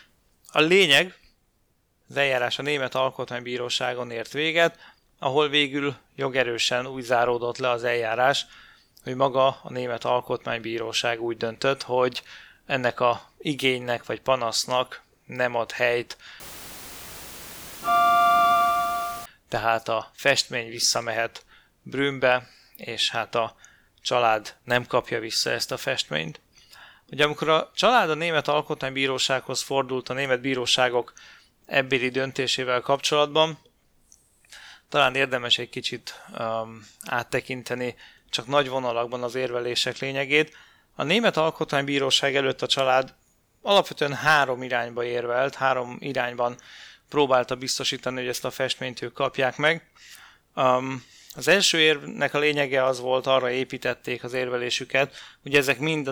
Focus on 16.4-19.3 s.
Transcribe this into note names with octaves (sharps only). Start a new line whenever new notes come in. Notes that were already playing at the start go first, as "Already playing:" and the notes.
F5 D6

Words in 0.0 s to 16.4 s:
A lényeg, az eljárás a Német Alkotmánybíróságon ért véget, ahol végül jogerősen úgy záródott le az eljárás, hogy maga a Német Alkotmánybíróság úgy döntött, hogy ennek a igénynek vagy panasznak nem ad helyt,